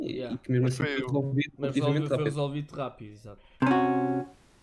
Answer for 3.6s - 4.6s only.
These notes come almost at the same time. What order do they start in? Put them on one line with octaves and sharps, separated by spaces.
C3 C#4 F#4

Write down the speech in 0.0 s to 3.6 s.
Sim, Yeah. e que mesmo Mas assim foi resolvido Mas foi rápido. resolvido rápido, exato.